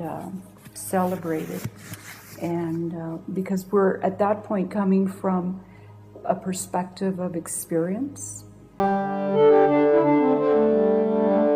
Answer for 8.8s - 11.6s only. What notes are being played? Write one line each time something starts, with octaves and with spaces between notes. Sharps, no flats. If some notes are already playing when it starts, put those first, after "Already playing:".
Already playing: G3 G4
D3
D3 A4
G4
D3 D4
E4
D3 D4
C4
A3
D3 C4
A3
G3
D3
A3